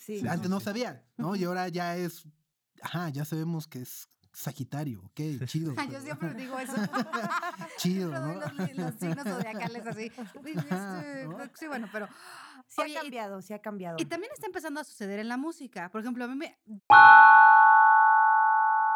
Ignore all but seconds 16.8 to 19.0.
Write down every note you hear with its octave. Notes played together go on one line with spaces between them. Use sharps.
G#5 A5 C#6 E6 F#6